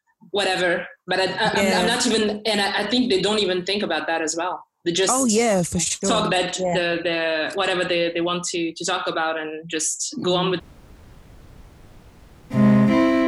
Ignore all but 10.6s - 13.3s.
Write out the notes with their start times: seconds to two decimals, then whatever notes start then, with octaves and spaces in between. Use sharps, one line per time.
12.53 C3 G#3
12.91 C4 E4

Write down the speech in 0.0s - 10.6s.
whatever. But I, I, I'm, Yeah. I'm not even, and I, I think they don't even think about that as well. They just Oh, yeah, for sure. talk about Yeah. the, the whatever they, they want to, to talk about and just go on with